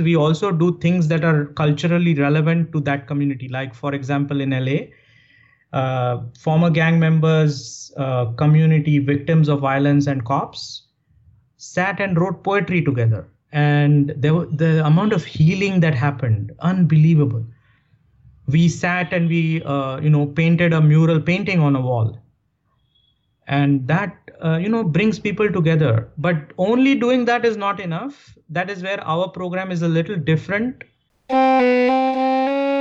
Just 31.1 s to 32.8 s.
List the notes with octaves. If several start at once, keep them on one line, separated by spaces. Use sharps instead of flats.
C4
B3
C4
C4
C#4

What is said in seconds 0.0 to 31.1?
We also do things that are culturally relevant to that community. Like for example, in LA, uh, former gang members, uh, community victims of violence, and cops sat and wrote poetry together. And there, the amount of healing that happened, unbelievable. We sat and we, uh, you know, painted a mural painting on a wall, and that, uh, you know, brings people together. But only doing that is not enough. That is where our program is a little different